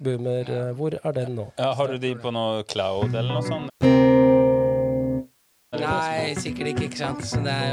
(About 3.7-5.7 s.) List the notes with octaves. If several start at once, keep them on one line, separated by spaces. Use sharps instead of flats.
D2 C3 C4 A#4